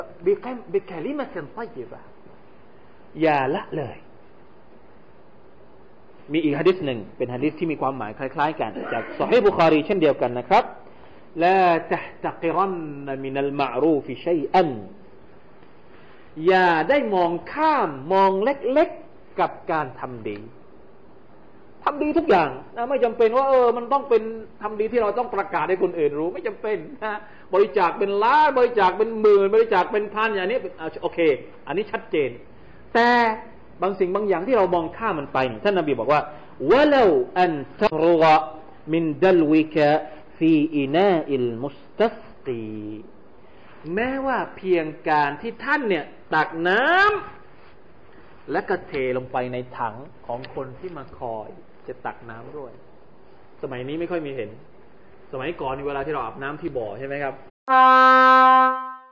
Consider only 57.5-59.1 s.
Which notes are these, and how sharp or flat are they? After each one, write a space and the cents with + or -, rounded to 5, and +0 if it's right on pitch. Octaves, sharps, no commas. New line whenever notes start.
C4 -20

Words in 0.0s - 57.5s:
บิแคมบิแคลิมัตินตีบะอย่าละเลยมีอีกฮะดิษหนึ่งเป็นฮะดิษที่มีความหมายคล้ายๆ กัน จากสฮีบุคารีเช่นเดียวกันนะครับละตะตะกิรันมินัลมารูฟิชัยอันอย่าได้มองข้ามมองเล็กๆกับการทำดีทำดีทุกอย่างนะไม่จำเป็นว่าเออ มันต้องเป็นทำดีที่เราต้องประกาศให้คนอื่นรู้ ไม่จำเป็นนะบริจาคเป็นล้านบริจาคเป็นหมื่นบริจาคเป็นพันอย่างนี้โอเคอันนี้ชัดเจนแต่บางสิ่งบางอย่างที่เรามองข้ามมันไปท่านนบีบอกว่าวะลาอันตรวมินดัลวิกะฟีอินาอิลมุสตัสกีแม้ว่าเพียงการที่ท่านเนี่ยตักน้ำและก็เทลงไปในถังของคนที่มาคอยจะตักน้ำด้วยสมัยนี้ไม่ค่อยมีเห็นสมัยก่อนเวลาที่เราอาบน้ำที่บ่อใช่ไหมครับ